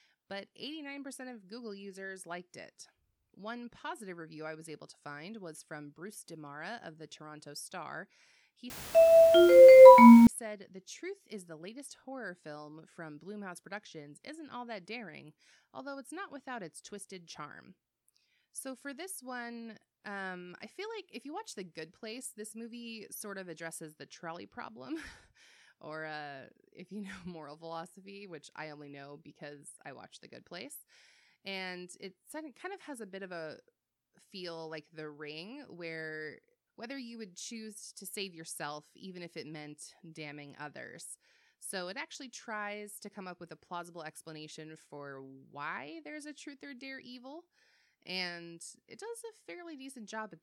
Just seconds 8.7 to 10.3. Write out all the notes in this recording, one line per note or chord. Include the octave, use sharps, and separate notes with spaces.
E5
F4
C5
C5
B5
A#3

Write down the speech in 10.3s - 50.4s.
said, The truth is the latest horror film from Blumhouse Productions isn't all that daring, although it's not without its twisted charm. So for this one, um, I feel like if you watch The Good Place, this movie sort of addresses the trolley problem. or uh, if you know moral philosophy, which I only know because I watched The Good Place. And it kind of has a bit of a feel like the ring where whether you would choose to save yourself even if it meant damning others. So it actually tries to come up with a plausible explanation for why there's a truth or dare evil. And it does a fairly decent job at